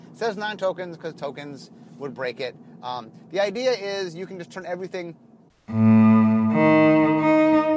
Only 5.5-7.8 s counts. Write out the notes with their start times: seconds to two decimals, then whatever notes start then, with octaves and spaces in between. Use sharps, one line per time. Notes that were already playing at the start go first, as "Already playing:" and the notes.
5.72 A2
6.53 D#3
7.20 D#4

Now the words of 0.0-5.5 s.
It says non-tokens because tokens would break it. Um, the idea is you can just turn everything